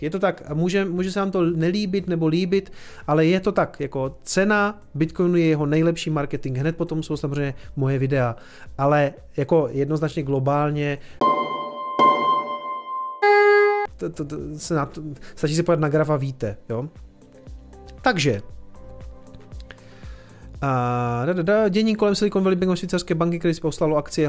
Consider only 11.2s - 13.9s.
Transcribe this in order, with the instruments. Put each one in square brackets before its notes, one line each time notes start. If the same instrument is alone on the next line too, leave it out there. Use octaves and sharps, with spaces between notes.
[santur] C6
C6
[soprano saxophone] G#4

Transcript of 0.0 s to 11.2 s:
Je to tak, může, může se vám to nelíbit nebo líbit, ale je to tak, jako cena Bitcoinu je jeho nejlepší marketing. Hned potom jsou samozřejmě moje videa, ale jako jednoznačně globálně